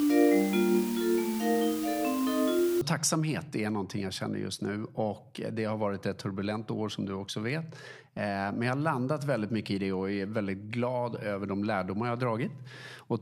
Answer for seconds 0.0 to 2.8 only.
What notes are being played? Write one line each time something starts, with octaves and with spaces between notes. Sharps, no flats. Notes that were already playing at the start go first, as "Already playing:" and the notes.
Already playing: D4
F4 A#4 D5 F5
G3
A#3 F4
A#3
F4 A4
A3
D#4 A#4 F5
D#4
A4 D5 F5
C4
D#4 A4 D#5
F4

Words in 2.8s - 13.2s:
tacksamhet är någonting jag känner just nu och det har varit ett turbulent år som du också vet. Eh, men jag har landat väldigt mycket i det och är väldigt glad över de lärdomar jag har dragit. Och